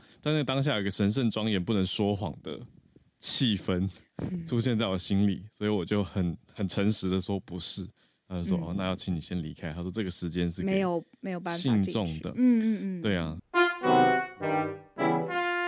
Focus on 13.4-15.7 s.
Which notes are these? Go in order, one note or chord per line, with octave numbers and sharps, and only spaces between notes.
F4
C3 D#3 F#3 B3 F#4
G2 D#3 G3
C#3 E3 G3 B3 E4
F4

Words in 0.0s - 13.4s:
在那个当下有个神圣庄严、不能说谎的气氛出现在我心里，所以我就很很诚实的说不是。他就说：“哦，那要请你先离开。”他说：“这个时间是没有没有办法信众的。”嗯嗯嗯，对啊。